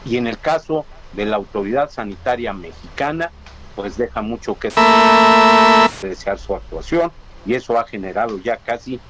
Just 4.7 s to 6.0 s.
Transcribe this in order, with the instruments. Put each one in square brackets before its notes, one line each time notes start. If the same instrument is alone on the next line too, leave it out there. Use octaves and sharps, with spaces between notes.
[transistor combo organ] A3 A#3 E5 B5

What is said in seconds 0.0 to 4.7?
Y en el caso de la autoridad sanitaria mexicana, pues deja mucho que